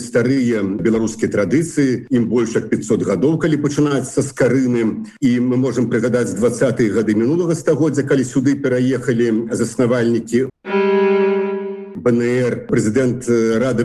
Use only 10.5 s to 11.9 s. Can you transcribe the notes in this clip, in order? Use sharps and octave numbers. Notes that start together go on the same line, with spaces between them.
G3 G#3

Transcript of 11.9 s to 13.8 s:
бнр прэзідэнт рады